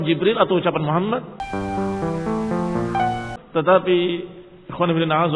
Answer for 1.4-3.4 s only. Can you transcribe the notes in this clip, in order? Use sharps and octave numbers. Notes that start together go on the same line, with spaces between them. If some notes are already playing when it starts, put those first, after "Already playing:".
Already playing: G5
G2
G3
E3
A3
F3
A#2
G5
A#2 F#5